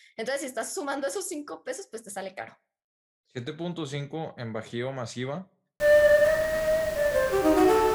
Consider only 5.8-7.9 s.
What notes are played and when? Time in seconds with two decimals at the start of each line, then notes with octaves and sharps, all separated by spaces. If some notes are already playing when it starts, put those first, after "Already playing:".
Already playing: D5
6.23 D#5
6.95 D5
7.13 C5
7.31 G4
7.43 D#4
7.55 F#4
7.67 A4